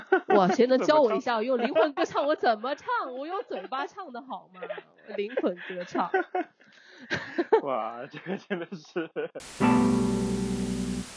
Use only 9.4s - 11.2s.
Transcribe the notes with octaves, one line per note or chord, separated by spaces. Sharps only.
B1 G3 A3 B3 D5 A5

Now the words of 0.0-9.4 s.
哇，谁能教我一下？用灵魂歌唱我怎么唱？我用嘴巴唱的好吗？灵魂歌唱，哇，这个真的是